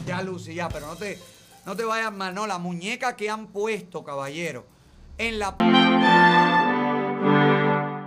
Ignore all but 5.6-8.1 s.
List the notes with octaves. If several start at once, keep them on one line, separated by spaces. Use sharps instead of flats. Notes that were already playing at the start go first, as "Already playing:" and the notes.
Already playing: F3 A3 C4
G5
F3 B3 D4 A5
D3 G3 B3
D3 G3 B3 D4